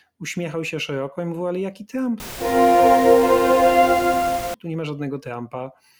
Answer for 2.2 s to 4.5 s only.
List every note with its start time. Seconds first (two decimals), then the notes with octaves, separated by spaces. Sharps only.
2.41 C4 F4 A#4
2.81 A#4
3.21 C4 F4 C5
3.62 F5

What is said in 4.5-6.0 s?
Tu nie ma żadnego Trumpa,